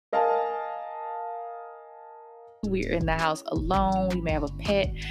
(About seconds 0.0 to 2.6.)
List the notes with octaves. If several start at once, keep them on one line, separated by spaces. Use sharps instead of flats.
A#4 D#5 F5 G#5 A5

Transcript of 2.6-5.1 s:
We're in the house alone. You may have a pet.